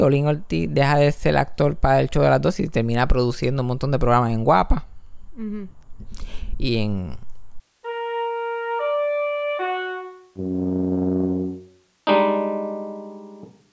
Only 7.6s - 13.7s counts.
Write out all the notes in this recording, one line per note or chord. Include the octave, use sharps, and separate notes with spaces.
A#4
D5
F#4
F#2
G3 G#3 D4 D#4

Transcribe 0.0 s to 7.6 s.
Elin Ortiz deja de ser actor para el show de las dos y termina produciendo un montón de programas en Guapa. Y en.